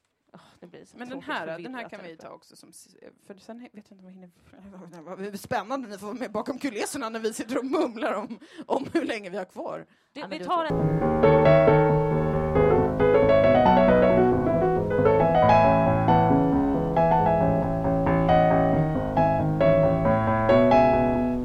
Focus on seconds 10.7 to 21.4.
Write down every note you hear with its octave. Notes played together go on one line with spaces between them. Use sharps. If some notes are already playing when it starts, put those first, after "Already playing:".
Already playing: A1 G#4 B4
D#3
D#2
D#3 A4 C#5
D#3 C#5 E5
D#3 A4 C#5
D#3
D#2
D#2
G#1 G#4 B4
F#4 A4
G#1
G#1 G#4 B4
A4 C#5
G#1
C#5 E5
B2 C#5 E5
D#5 F#5
B1 F#5 A5
C#5 E5
B1 B4 D#5
C#5 E5
B2
F#4
G#1 F#4
E4
E3
F#4
G#2
G#4 B4
G#1
A4 C#5
E3 E5 G#5
D#5 F#5
A2
E5 G#5
A1
A2
E3 F#5 A5
C#3
C#2
E3
E3 E5 G#5
F#5 A5
G#2
E5 G#5
A1
A1
A1
A1
A1 D#5 F#5
A1
D#3
G#1
G#1 E5 G#5
D#3
A1 C#5 E5
A1
A2
A2
B2 C#5 E5
C#2 E5 G#5
B2
B2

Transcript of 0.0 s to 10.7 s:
Åh, det blir så Men den här, den här kan vi ta också som, för sen vet jag inte om vi hinner. Vad spännande, ni får vara med bakom kulisserna när vi sitter och mumlar om, om hur länge vi har kvar. Ja, men vi tar tror jag.